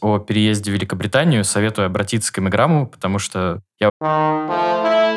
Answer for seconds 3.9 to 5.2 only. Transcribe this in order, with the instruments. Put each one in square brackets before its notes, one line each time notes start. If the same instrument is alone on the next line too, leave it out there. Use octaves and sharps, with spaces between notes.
[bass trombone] D#3
[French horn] F3 [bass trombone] A3
[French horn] E4